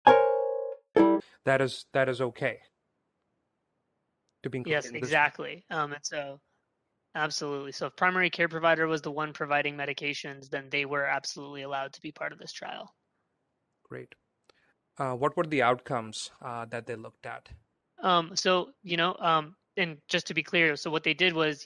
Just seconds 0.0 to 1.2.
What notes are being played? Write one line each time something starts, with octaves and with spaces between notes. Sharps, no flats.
A#4 C5 C#5 G#5
G3 E4 A4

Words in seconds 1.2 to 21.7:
that is that is okay to be included. yes exactly um, and so absolutely. So if primary care provider was the one providing medications then they were absolutely allowed to be part of this trial. Great. Uh, what were the outcomes uh, that they looked at? Um, so you know um, and just to be clear so what they did was